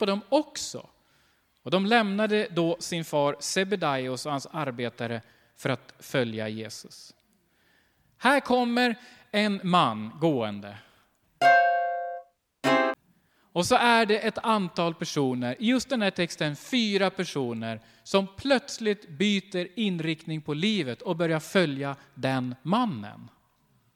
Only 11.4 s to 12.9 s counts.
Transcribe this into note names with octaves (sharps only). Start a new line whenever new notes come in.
C5 C#5 F5
C4 C#4 E4 G4 G#4 C5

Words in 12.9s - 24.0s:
och så är det ett antal personer, i just den här texten fyra personer, som plötsligt byter inriktning på livet och börjar följa den mannen.